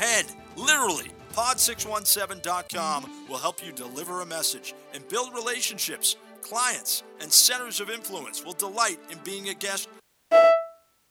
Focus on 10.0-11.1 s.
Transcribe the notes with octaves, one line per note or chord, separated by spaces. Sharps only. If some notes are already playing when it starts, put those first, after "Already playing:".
E5